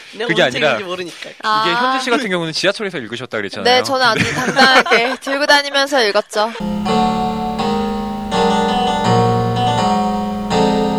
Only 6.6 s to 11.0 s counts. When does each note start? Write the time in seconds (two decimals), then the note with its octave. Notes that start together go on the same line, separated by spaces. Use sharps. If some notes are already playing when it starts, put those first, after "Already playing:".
Already playing: G#2 F3 G#3
6.86 D2 D3 F#3
7.59 D#2 D#3 G#3
8.32 F#2 D#3 G#3 D4
8.50 D4
8.69 B3
8.87 D4
9.04 A#1 A#2 F#3 D#4
9.56 B3
9.67 D4
9.78 G#2 F#3 D#4
10.51 F2 D3 G#3 D#4